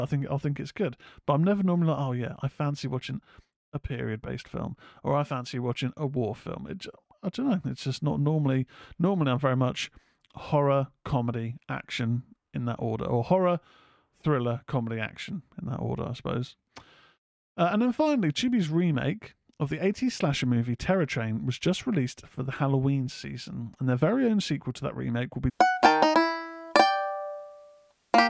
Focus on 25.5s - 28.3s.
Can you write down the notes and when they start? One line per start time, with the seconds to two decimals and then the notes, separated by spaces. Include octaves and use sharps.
25.60 F#5
25.83 D#3 A#4 G5 A5
26.02 D#4
26.16 E4
26.76 D5 G5
28.14 A#3 G4